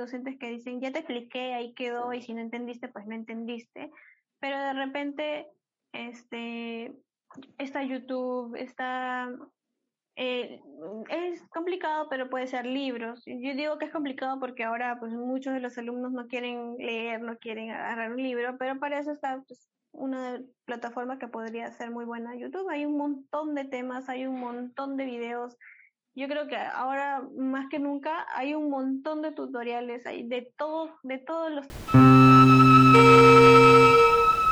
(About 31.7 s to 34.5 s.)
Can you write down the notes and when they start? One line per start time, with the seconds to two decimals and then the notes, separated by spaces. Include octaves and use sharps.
31.94 C3 E6
32.95 A#4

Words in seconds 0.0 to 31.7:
docentes que dicen, ya te expliqué, ahí quedó y si no entendiste, pues no entendiste, pero de repente, este, está YouTube, está... Eh, es complicado, pero puede ser libros. Yo digo que es complicado porque ahora pues muchos de los alumnos no quieren leer, no quieren agarrar un libro, pero para eso está pues, una plataforma que podría ser muy buena YouTube. Hay un montón de temas, hay un montón de videos. Yo creo que ahora más que nunca hay un montón de tutoriales hay de todos de todos los